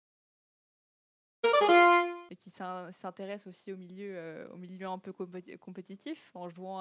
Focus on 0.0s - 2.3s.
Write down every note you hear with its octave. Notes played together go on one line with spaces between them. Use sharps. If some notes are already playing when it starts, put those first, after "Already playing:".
A#4
D5
G#4
F4